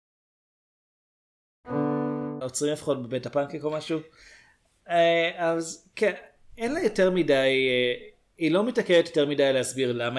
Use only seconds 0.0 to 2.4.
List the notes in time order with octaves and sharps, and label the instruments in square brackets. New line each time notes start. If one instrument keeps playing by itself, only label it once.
[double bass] D3 B3